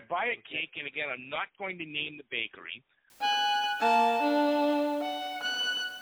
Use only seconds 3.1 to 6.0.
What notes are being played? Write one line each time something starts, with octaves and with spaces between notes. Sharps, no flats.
G#5 F#6
A#3 A5
D4
F#5
F#6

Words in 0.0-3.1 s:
buy a cake, and again, I'm not going to name the bakery.